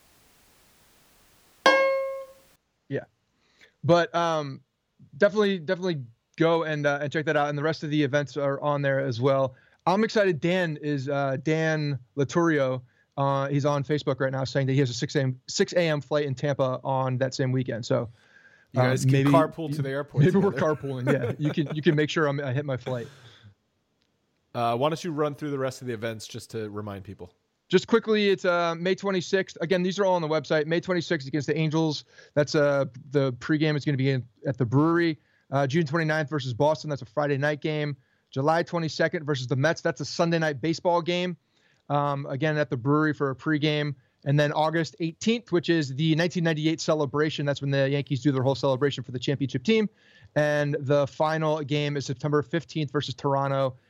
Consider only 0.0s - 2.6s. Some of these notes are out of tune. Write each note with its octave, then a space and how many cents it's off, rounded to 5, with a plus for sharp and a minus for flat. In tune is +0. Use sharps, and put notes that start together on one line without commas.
C#5 -45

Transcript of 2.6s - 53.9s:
Yeah, but um, definitely definitely go and uh, and check that out. And the rest of the events are on there as well. I'm excited. Dan is uh, Dan Laturio. Uh, he's on Facebook right now saying that he has a 6 a.m. 6 a.m. flight in Tampa on that same weekend. So you guys uh, maybe, carpool to the airport. Maybe together. we're carpooling. Yeah, you can you can make sure I'm, i hit my flight. Uh, why don't you run through the rest of the events just to remind people? Just quickly, it's uh, May 26th. Again, these are all on the website. May 26th against the Angels. That's uh, the pregame. It's going to be in, at the brewery. Uh, June 29th versus Boston. That's a Friday night game. July 22nd versus the Mets. That's a Sunday night baseball game. Um, again, at the brewery for a pregame. And then August 18th, which is the 1998 celebration. That's when the Yankees do their whole celebration for the championship team. And the final game is September 15th versus Toronto.